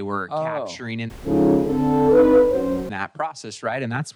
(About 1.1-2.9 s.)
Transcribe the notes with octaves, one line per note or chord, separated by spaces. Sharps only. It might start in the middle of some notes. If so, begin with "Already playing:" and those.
G#2 C#3 F3 C#4 D#4 A4
D3 C4 A4
C4 D4 D#4 B4
F#2 F#3 C#4 C5